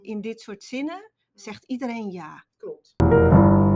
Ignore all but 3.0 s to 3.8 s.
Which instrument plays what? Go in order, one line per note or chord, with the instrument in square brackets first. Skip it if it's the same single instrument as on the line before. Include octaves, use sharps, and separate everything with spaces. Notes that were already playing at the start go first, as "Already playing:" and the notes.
Already playing: [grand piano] F1 E2 B2
A#4
G1 G2 E3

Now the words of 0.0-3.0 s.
in dit soort zinnen, zegt iedereen ja. klopt.